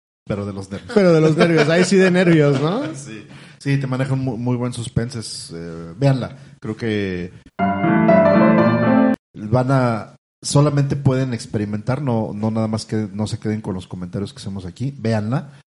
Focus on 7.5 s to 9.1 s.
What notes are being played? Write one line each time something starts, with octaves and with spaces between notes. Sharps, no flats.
G2 F5
E3 A3
G2 E5
D5
E3 A3
C5
A#2 D5
A3 C4